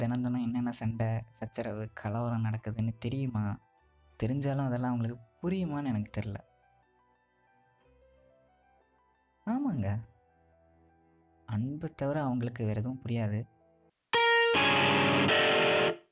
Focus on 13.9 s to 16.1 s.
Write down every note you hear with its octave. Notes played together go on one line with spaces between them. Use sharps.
A#4
G2 C#3 D4 F4 C#5 G#5
F4 G4 A4 D5 D#5 F#5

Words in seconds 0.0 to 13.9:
தினம் தினம் என்னென்ன சண்டை சச்சரவு கலவரம் நடக்குதுன்னு தெரியுமா? தெரிஞ்சாலும் அதெல்லாம் அவங்களுக்கு புரியுமான்னு எனக்கு தெரில ஆமாங்க. அன்பை தவிர அவங்களுக்கு வேறு எதுவும் புரியாது.